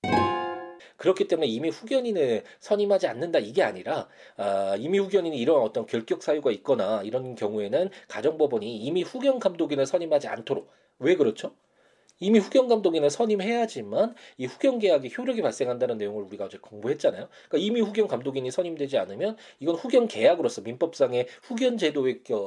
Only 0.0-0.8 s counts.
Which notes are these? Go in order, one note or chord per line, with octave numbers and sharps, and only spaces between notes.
F4 C5 F#5 G#5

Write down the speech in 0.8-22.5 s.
그렇기 때문에 이미 후견인을 선임하지 않는다 이게 아니라 아, 이미 후견인이 이런 어떤 결격 사유가 있거나 이런 경우 에는 가정법원이 이미 후견 감독인을 선임하지 않도록 왜 그렇죠? 이미 후견 감독인을 선임해야지만 이 후견 계약이 효력이 발생한다는 내용을 우리가 어제 공부했잖아요. 그러니까 이미 후견 감독인이 선임되지 않으면 이건 후견 계약으로서 민법상의 후견 제도에